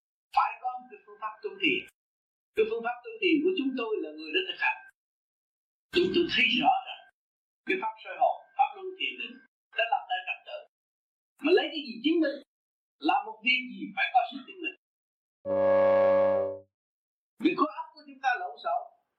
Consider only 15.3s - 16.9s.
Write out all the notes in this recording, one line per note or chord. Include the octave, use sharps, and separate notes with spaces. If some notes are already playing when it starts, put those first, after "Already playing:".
G2 C#5